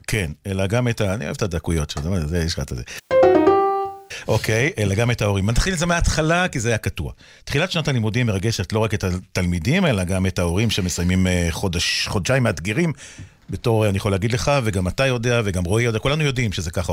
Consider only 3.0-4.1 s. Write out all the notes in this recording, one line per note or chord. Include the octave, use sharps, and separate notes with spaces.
C5
F#4
D#4
G4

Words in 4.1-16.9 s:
אוקיי, אלא גם את ההורים. נתחיל את זה מההתחלה, כי זה היה קטוע. תחילת שנת הלימודים מרגשת לא רק את התלמידים, אלא גם את ההורים שמסיימים אה, חודש, חודשיים מאתגרים. בתור, אני יכול להגיד לך, וגם אתה יודע, וגם רועי יודע, כולנו יודעים שזה ככה